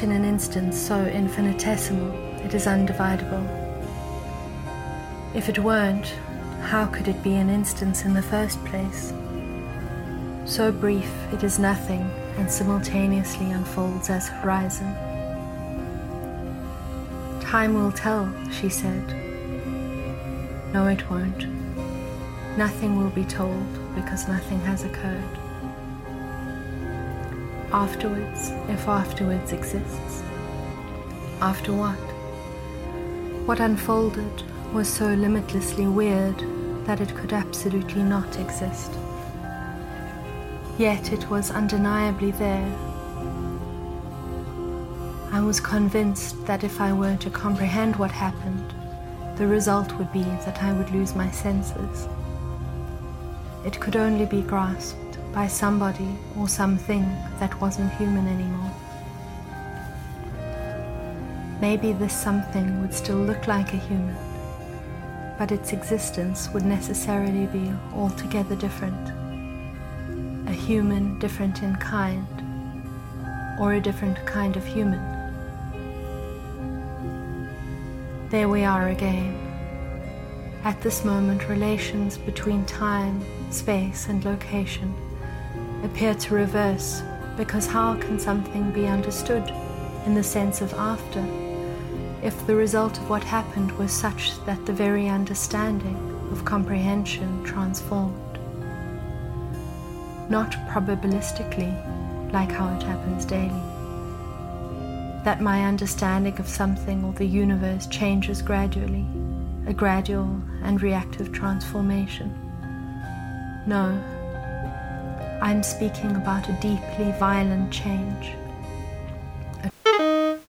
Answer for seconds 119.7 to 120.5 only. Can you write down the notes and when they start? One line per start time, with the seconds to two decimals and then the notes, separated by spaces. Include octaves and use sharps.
119.86 A4
119.93 G#4
119.99 D#4